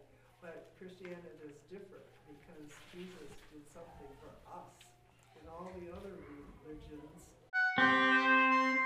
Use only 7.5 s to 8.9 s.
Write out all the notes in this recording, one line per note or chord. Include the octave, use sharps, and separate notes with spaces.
F#5
C4 G4
C5
C6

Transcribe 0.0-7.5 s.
But Christianity is different because Jesus did something for us. And all the other religions,